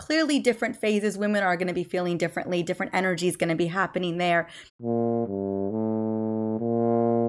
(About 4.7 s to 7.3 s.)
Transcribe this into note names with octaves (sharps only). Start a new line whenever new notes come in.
A#2
G2
A2
A#2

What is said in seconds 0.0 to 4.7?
Clearly, different phases, women are going to be feeling differently, different energy is going to be happening there.